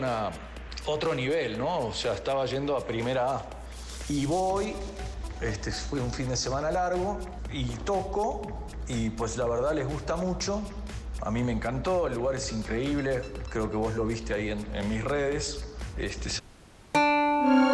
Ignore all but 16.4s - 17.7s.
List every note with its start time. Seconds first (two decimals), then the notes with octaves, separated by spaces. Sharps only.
16.95 D4
17.38 C4 C#5 F6